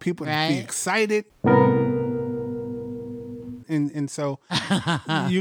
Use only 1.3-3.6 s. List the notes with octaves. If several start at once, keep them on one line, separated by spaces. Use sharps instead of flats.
C2 A2 B3 A#4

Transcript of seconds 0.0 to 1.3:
people right. to be excited.